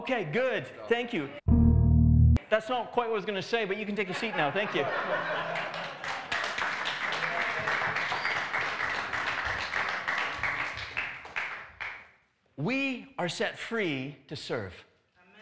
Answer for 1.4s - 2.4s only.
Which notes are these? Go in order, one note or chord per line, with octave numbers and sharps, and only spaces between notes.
D#1 A#3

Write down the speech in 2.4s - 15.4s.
That's not quite what I was going to say, but you can take a seat now. Thank you. We are set free to serve.